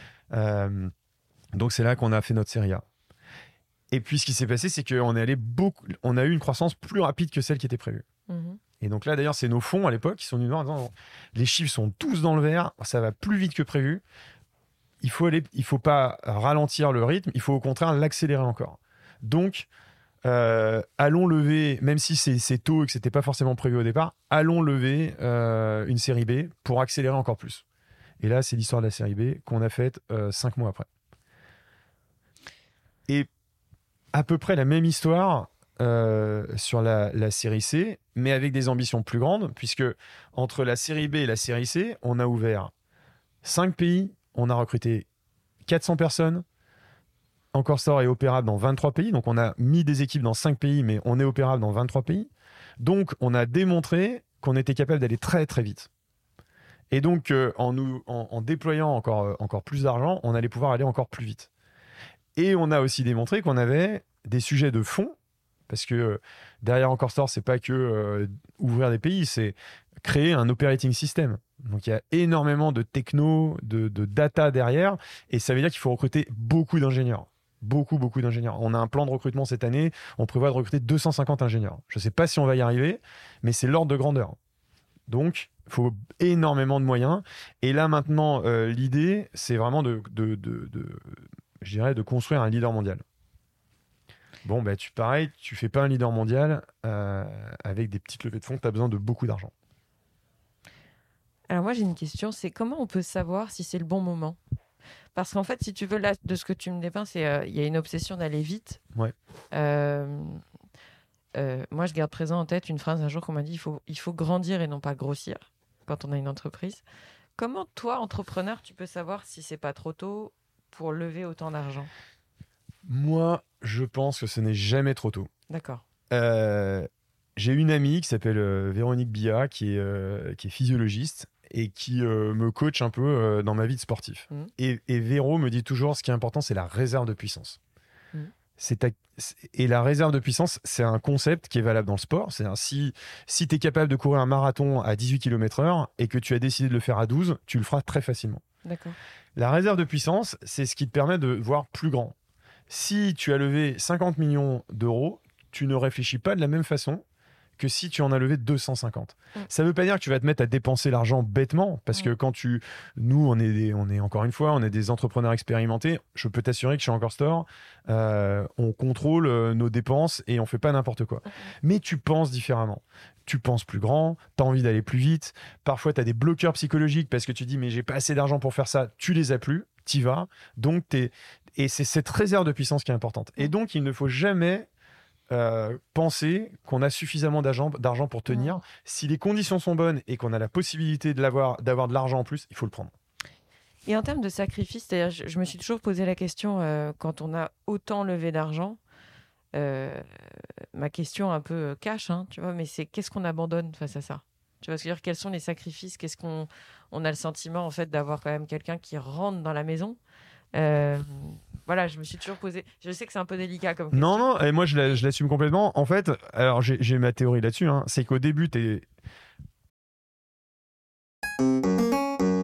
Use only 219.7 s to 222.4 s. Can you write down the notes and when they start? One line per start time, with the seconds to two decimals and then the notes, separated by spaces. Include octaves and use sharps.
221.23 G#5
221.39 C3
221.64 F#2
221.78 A#3
221.92 C#4
222.20 F#2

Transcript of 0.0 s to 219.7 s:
Euh, donc c'est là qu'on a fait notre série A. Et puis ce qui s'est passé, c'est qu'on est allé beaucoup, on a eu une croissance plus rapide que celle qui était prévue. Mhm. Et donc là, d'ailleurs, c'est nos fonds à l'époque qui sont venus voir en disant les chiffres sont tous dans le vert, ça va plus vite que prévu. Il faut aller, il faut pas ralentir le rythme, il faut au contraire l'accélérer encore. Donc, euh, allons lever, même si c'est c'est tôt et que c'était pas forcément prévu au départ, allons lever euh, une série B pour accélérer encore plus. Et là, c'est l'histoire de la série B qu'on a faite euh, cinq mois après. Et à peu près la même histoire euh, sur la, série C, mais avec des ambitions plus grandes, puisque entre la série B et la série C, on a ouvert 5 pays, on a recruté 400 personnes. Encore Store est opérable dans 23 pays, donc on a mis des équipes dans 5 pays, mais on est opérable dans 23 pays. Donc on a démontré qu'on était capable d'aller très très vite. Et donc euh, en, nous, en, en déployant encore, euh, encore plus d'argent, on allait pouvoir aller encore plus vite. Et on a aussi démontré qu'on avait des sujets de fond, parce que euh, derrière Encore Store, c'est pas que euh, ouvrir des pays, c'est créer un operating system. Donc il y a énormément de techno, de, data derrière, et ça veut dire qu'il faut recruter beaucoup d'ingénieurs. Beaucoup, beaucoup d'ingénieurs. On a un plan de recrutement cette année, on prévoit de recruter 250 ingénieurs. Je ne sais pas si on va y arriver, mais c'est l'ordre de grandeur. Donc, il faut énormément de moyens. Et là, maintenant, euh, l'idée, c'est vraiment de- je dirais, de construire un leader mondial. Bon, bah, tu pareil, tu fais pas un leader mondial euh, avec des petites levées de fonds, tu as besoin de beaucoup d'argent. Alors moi j'ai une question, c'est comment on peut savoir si c'est le bon moment? Parce qu'en fait, si tu veux, là, de ce que tu me dépeins, c'est euh, il y a une obsession d'aller vite. Ouais. Euh, euh, moi, je garde présent en tête une phrase un jour qu'on m'a dit il faut, il faut grandir et non pas grossir quand on a une entreprise. Comment toi, entrepreneur, tu peux savoir si c'est pas trop tôt pour lever autant d'argent Moi, je pense que ce n'est jamais trop tôt. D'accord. Euh, j'ai une amie qui s'appelle euh, Véronique Bia, qui est, euh, qui est physiologiste et qui me coach un peu dans ma vie de sportif. Mhm. Et, et Véro me dit toujours, ce qui est important, c'est la réserve de puissance. C'est ta- c'est- Et la réserve de puissance, c'est un concept qui est valable dans le sport. C'est-à-dire, si, si tu es capable de courir un marathon à 18 km/h et que tu as décidé de le faire à 12, tu le feras très facilement. La réserve de puissance, c'est ce qui te permet de voir plus grand. Si tu as levé 50 millions d'euros, tu ne réfléchis pas de la même façon que si tu en as levé 250. Mm. Ça ne veut pas dire que tu vas te mettre à dépenser l'argent bêtement, parce que quand tu... Nous, on est, des- on est encore une fois, on est des entrepreneurs expérimentés. Je peux t'assurer que chez Encore Store, euh, on contrôle euh, nos dépenses et on fait pas n'importe quoi. Mais tu penses différemment. Tu penses plus grand, tu as envie d'aller plus vite. Parfois, tu as des bloqueurs psychologiques parce que tu dis, mais j'ai pas assez d'argent pour faire ça. Tu les as plus, t'y vas. Donc, t'es... Et c'est cette réserve de puissance qui est importante. Et donc, il ne faut jamais euh, penser qu'on a suffisamment d'argent, d'argent pour tenir. Si les conditions sont bonnes et qu'on a la possibilité de l'avoir, d'avoir de l'argent en plus, il faut le prendre. Et en termes de sacrifice, c'est-à-dire, je, je me suis toujours posé la question euh, quand on a autant levé d'argent. Euh, ma question un peu euh, cash, hein, tu vois, mais c'est qu'est-ce qu'on abandonne face à ça? Tu vois ce que je veux dire? Quels sont les sacrifices? Qu'est-ce qu'on on a le sentiment en fait d'avoir quand même quelqu'un qui rentre dans la maison? Euh, Voilà, je me suis toujours posé. Je sais que c'est un peu délicat comme Non, question. non, et moi je la- je l'assume complètement. En fait, alors j'ai ma théorie là-dessus, hein, c'est qu'au début, tu